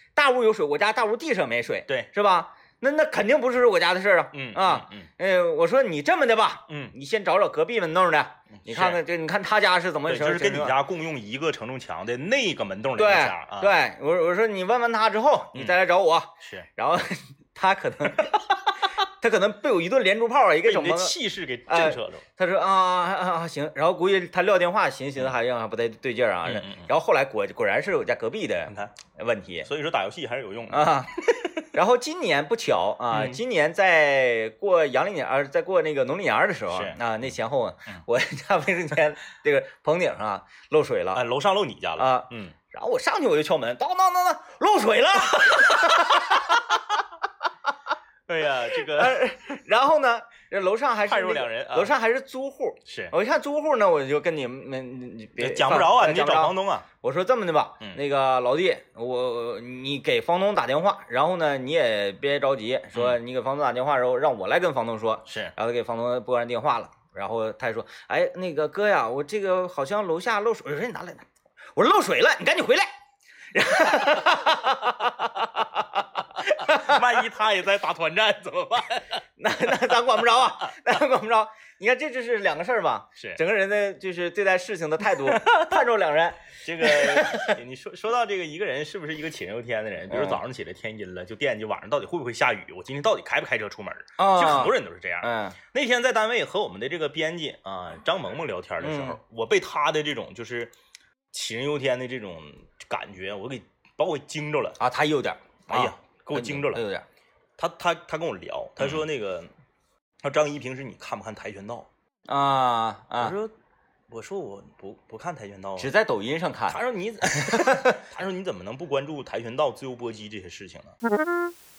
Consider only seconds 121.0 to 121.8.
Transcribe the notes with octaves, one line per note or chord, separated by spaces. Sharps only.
A#3
G#3
D#4
F4